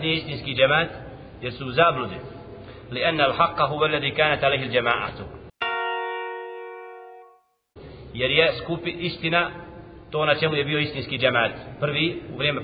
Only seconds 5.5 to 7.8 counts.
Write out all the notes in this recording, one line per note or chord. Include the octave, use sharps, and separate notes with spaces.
F#4 A#4 F5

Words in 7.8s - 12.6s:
jer je skupi istina to na čemu je bio istinski džemat prvi u vrijeme